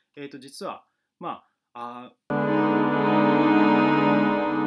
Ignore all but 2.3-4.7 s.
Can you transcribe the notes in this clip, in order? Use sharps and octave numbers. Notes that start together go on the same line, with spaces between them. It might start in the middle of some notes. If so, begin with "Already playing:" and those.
Already playing: D3 G#3 B3 D4
D#4
D#4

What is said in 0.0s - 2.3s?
えー、と実は、まあ、あ